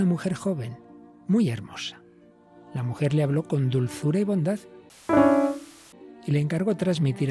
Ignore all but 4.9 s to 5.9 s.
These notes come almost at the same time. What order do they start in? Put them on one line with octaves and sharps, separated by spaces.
E4 D4 C#4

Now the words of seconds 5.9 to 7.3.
y le encargó transmitir